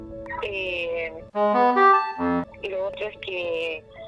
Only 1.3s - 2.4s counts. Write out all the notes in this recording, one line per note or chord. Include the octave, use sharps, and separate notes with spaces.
G#3
B3
G4
A5
F2